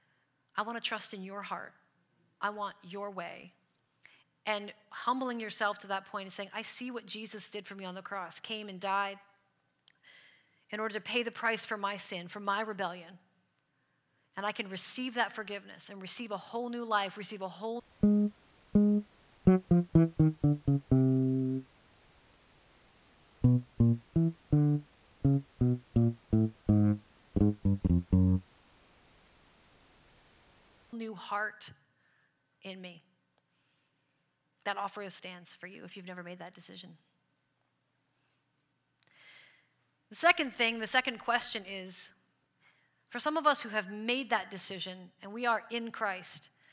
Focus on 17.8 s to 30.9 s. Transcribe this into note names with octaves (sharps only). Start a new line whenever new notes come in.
G#3
G#3
F#3
F3
E3
D#3
D3
C#3
C3
B2
A#2
E3
D3
C#3
B2
A#2
A2
G#2
G2
G#2
G2
F#2
F2
F#2